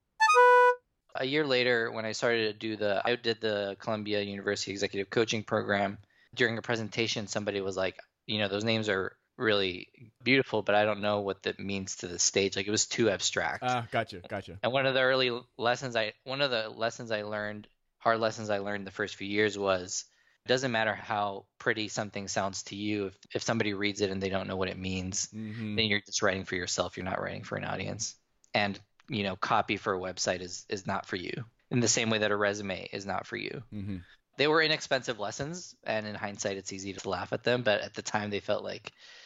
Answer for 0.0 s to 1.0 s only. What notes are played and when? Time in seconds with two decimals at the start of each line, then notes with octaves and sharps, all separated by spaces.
0.21 A5
0.28 D#6
0.36 B4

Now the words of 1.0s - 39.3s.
a year later when I started to do the I did the Columbia University Executive Coaching Program during a presentation somebody was like you know those names are really beautiful but I don't know what that means to the stage like it was too abstract Ah, gotcha, gotcha. and one of the early lessons I one of the lessons I learned hard lessons I learned the first few years was doesn't matter how pretty something sounds to you if if somebody reads it and they don't know what it means hmm then you're just writing for yourself. You're not writing for an audience. And you know, copy for a website is is not for you. In the same way that a resume is not for you. hmm They were inexpensive lessons, and in hindsight, it's easy to laugh at them. But at the time, they felt like